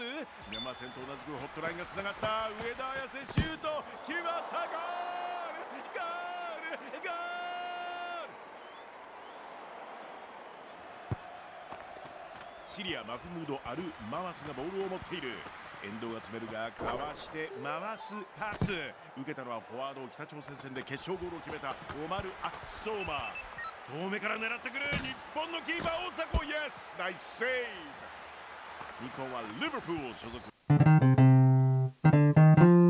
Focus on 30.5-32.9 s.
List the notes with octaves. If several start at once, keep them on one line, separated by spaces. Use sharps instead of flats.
D3
D3
D#3
C3
C3
D#3
D3
D#3
D#3
F3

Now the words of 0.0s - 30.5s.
ミャンマー戦と同じくホットラインがつながった。上田綺世シュート。決まった！ゴール！ゴール！ゴール！シリアマフムード・アル・マワスがボールを持っている。遠藤が詰めるがかわして回すパス。受けたのはフォワード北朝鮮戦で決勝ゴールを決めたオマル・アッソーマ遠目から狙ってくる日本のキーパー大迫。イエスナイスセーブ日本はリバプール所属。